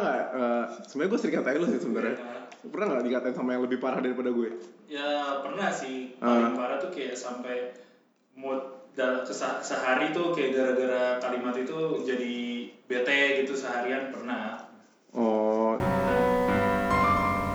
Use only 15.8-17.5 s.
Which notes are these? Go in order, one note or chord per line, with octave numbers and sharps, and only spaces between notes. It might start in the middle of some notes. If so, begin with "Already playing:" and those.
Already playing: G2 C3 F#3
B3
G2
F#1 C6
D6
C6